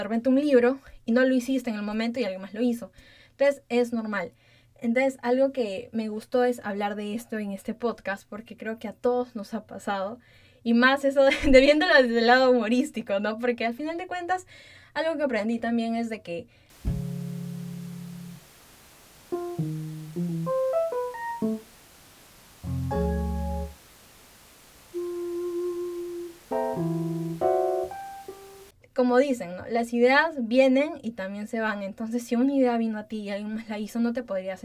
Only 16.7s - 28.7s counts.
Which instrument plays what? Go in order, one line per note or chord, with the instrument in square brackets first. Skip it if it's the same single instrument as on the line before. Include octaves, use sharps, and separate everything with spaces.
[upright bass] C#3 F3
[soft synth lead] F4
D#3
F3
E3
C5
E5
B4
A#5
A3
[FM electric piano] F2 C3
D2 F3 A3 G#4 C#5 G#5
[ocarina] F4
[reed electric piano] B3 A4 C5 E5 G5 A#5
E3 E4 F4 G4
F4 F#4 C5 D5 E5 F#5
G5
G4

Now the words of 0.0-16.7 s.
repente un libro, y no lo hiciste en el momento y alguien más lo hizo. Entonces es normal. Entonces, algo que me gustó es hablar de esto en este podcast, porque creo que a todos nos ha pasado y más eso de, viéndolo desde el lado humorístico, ¿no? Porque al final de cuentas, algo que aprendí también es de que,